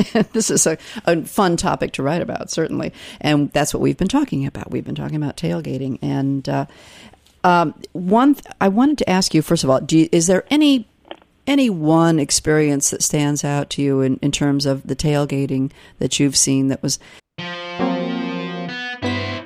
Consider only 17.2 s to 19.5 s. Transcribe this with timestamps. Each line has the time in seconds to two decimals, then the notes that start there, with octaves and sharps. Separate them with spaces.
17.39 F3
17.79 F#3 A#3 C4
18.69 B3
19.02 G2 B3 E4 C5 B6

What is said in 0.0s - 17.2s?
this is a, a fun topic to write about, certainly, and that's what we've been talking about. We've been talking about tailgating, and uh, um, one th- I wanted to ask you first of all: you, is there any any one experience that stands out to you in, in terms of the tailgating that you've seen that was